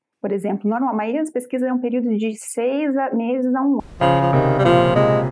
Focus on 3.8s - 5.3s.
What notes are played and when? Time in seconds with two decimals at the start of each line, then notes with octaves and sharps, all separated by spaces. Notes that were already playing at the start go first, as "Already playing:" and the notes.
4.01 C#3 F3
4.21 F3
4.32 C3 D#3
4.59 G3
4.65 A#2 F3
4.96 C3 G#3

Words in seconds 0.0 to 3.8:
Por exemplo, normal, a maioria das pesquisas é um período de seis meses a um